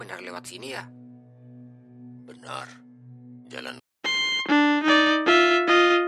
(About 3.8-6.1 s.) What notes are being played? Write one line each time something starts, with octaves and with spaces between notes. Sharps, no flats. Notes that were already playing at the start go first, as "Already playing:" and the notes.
C6
D4
D#4 D5
F4 E5
F4 D#5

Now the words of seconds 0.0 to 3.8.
benar lewat sini ya? Benar. Jalan